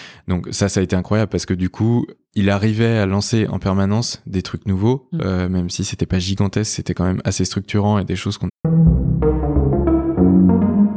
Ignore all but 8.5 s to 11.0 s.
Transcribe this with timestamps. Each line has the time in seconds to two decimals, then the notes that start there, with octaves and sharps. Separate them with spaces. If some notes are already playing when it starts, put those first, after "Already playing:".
8.65 E3
8.86 C2
9.22 D#3
9.43 D3
9.56 C#2
9.73 F3
9.87 E4
10.17 F#2
10.49 A#3
10.62 G#3